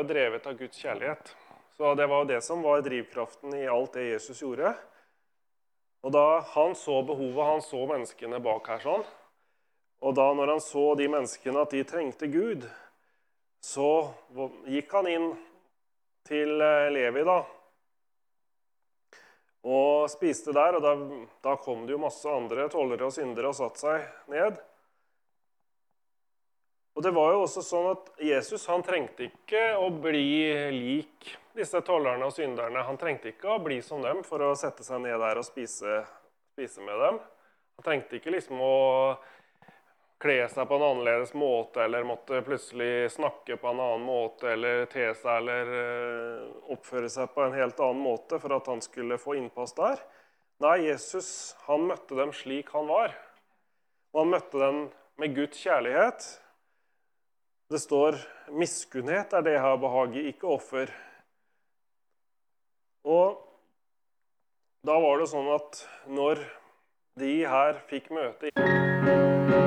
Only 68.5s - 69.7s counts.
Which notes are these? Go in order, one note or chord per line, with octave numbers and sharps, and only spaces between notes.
C#3 F#3 C#4 G#6
A#6
G#6
C#3 F#3 C#4
C#3 F#3 C#4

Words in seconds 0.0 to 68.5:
drevet av Guds kjærlighet. Så det var jo det som var drivkraften i alt det Jesus gjorde. Og da han så behovet, han så menneskene bak her sånn, og da når han så de menneskene at de trengte Gud, så gikk han inn til eh, Levi, da, og spiste der. Og da, da kom det jo masse andre tollere og syndere og satte seg ned. Og det var jo også sånn at Jesus han trengte ikke å bli lik disse tollerne og synderne. Han trengte ikke å bli som dem for å sette seg ned der og spise, spise med dem. Han trengte ikke liksom å kle seg på en annerledes måte eller måtte plutselig snakke på en annen måte eller te seg eller eh, oppføre seg på en helt annen måte for at han skulle få innpass der. Nei, Jesus han møtte dem slik han var. Og han møtte dem med Guds kjærlighet. Det står 'miskunnhet er det jeg har behag i, ikke offer'. Og da var det sånn at når de her fikk møte